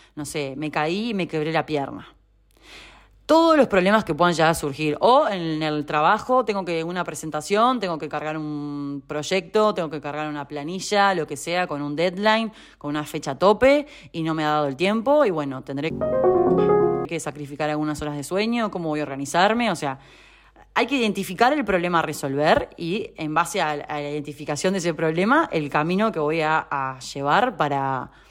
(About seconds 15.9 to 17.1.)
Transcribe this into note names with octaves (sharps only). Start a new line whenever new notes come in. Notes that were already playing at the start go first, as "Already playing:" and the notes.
Already playing: D#2 C#3 F#3
D#5
C5
F#4
F4
C#2 C#3 F3 F#4
G#4
G#4
F4